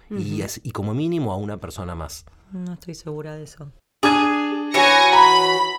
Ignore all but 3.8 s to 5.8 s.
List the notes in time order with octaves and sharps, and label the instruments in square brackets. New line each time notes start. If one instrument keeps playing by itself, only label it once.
[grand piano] D4 D#6 G#6 [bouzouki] G#4
[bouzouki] E3 F#4 C#5 [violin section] G#5 A#6 C#7
[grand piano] A#5 [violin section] B5